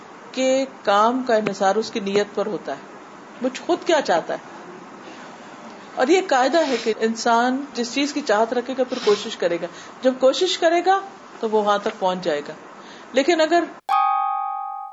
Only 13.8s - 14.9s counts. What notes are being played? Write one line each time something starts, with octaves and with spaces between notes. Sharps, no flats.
G5 G#5 C#6 D#6